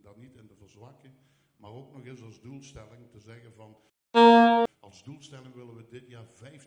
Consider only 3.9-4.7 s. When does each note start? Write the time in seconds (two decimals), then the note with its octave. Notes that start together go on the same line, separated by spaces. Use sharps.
4.14 A#3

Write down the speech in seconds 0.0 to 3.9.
Dat niet in te verzwakken. Maar ook nog eens als doelstelling te zeggen van...